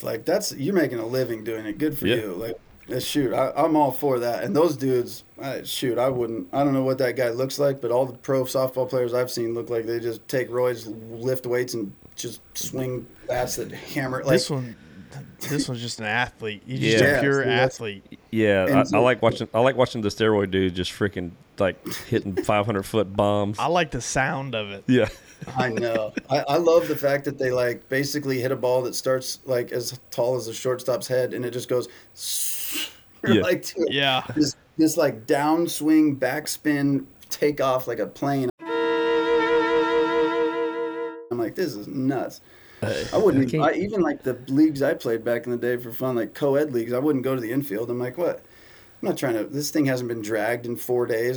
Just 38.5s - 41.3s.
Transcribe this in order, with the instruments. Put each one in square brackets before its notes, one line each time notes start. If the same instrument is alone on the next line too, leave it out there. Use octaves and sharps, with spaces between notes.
[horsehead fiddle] E4 A#4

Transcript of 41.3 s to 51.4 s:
I'm like, this is nuts. I wouldn't even, I, even like the leagues I played back in the day for fun, like co-ed leagues. I wouldn't go to the infield. I'm like, what? I'm not trying to. This thing hasn't been dragged in four days.